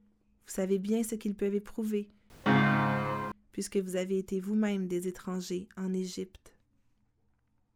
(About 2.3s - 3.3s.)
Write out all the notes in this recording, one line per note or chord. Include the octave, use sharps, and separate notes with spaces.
G#2 C#3 G#3 C4 F4 C5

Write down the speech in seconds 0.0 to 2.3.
Vous savez bien ce qu'ils peuvent éprouver,